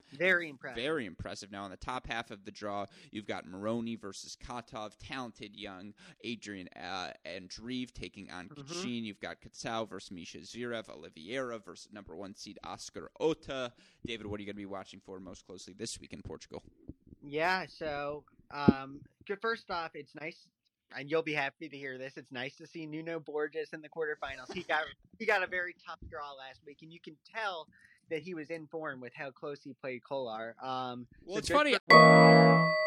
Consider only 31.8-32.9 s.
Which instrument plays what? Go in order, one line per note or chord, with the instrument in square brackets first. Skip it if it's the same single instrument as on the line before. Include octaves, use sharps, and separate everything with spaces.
[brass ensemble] E3 [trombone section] A#3 C#4 [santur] D#5 C#6 [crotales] B6